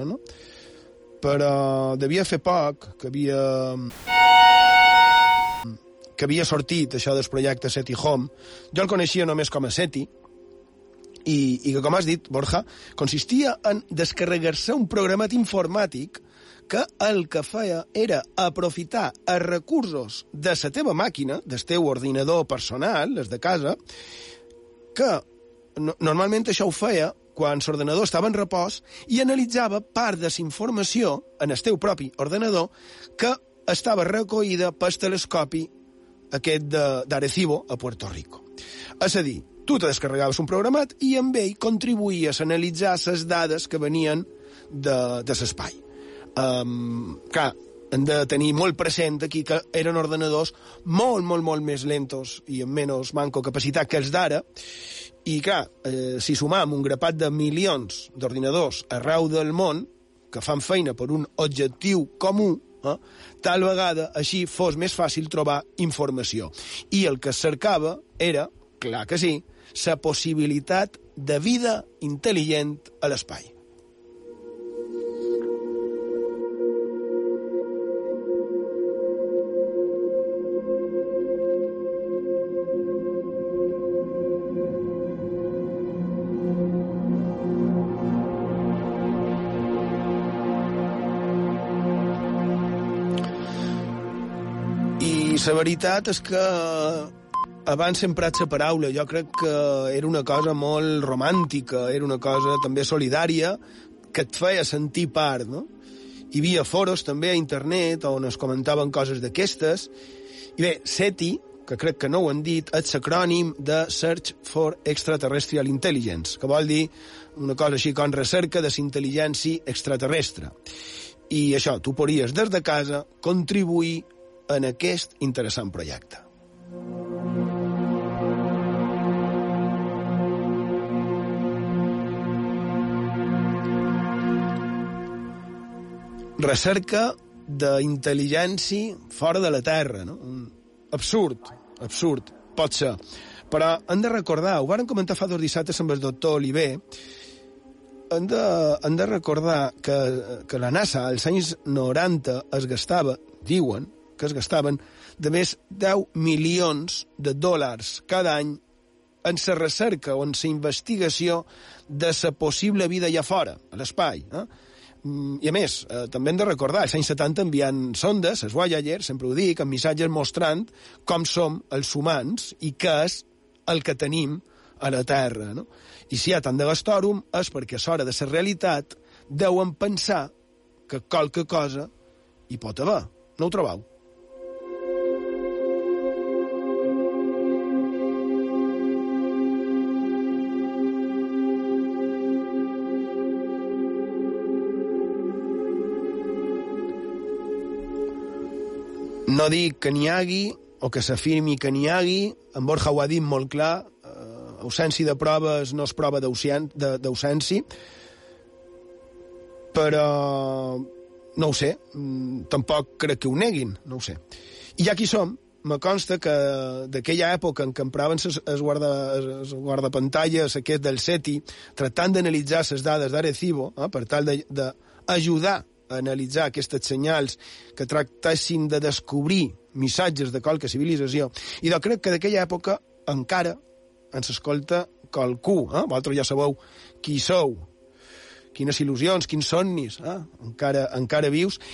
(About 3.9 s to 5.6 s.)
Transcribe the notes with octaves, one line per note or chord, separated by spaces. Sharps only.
F#5 A#5